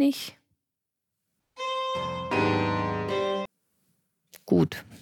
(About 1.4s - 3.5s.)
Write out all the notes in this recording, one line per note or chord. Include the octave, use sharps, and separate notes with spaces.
C5
C2 F2
D#2 G#2 F#3 B3 D4 G4 D#7
G3 G4 C5